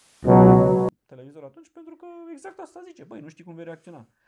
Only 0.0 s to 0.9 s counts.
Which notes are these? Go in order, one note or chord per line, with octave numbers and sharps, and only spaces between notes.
C#2 B2 F#3